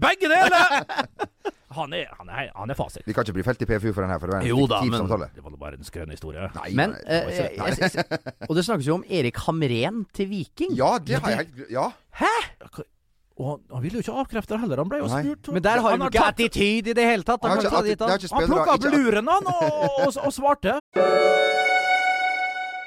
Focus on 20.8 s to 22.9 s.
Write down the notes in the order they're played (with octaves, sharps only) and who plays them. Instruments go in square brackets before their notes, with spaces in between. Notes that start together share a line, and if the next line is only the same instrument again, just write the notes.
[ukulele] A4 C#5 D5 [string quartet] F#5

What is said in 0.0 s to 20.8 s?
Begge deler! Han er, han er, han er fasit. Vi kan ikke bli felt i PFU for den her, for det var en Jo da, fiktiv men samtale. det var bare en skrønn historie. Nei, Men nei, eh, det ikke jeg, jeg, jeg, Og det snakkes jo om Erik Hamren til Viking. Ja, det har jeg helt Ja. Og han, han ville jo ikke avkrefte det heller. Han ble jo spurt. Men der har Han han ikke tatt- attityd i det hele tatt. Han har han. Han plukka opp luren, han, og, og, og svarte.